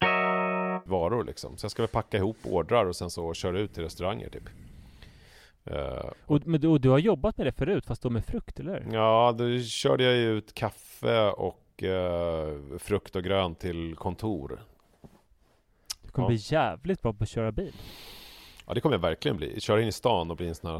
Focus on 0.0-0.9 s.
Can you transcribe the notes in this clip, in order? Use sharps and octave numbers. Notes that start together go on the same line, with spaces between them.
F#3 A#4 C#5 D#5 E5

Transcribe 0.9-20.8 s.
varor liksom Så jag ska väl packa ihop ordrar och sen så köra ut till restauranger typ Uh, och, men du, du, har jobbat med det förut fast då med frukt, eller? Ja, då körde jag ut kaffe och uh, frukt och grönt till kontor. Du kommer ja. bli jävligt bra på att köra bil. Ja det kommer jag verkligen bli, köra in i stan och bli en sån här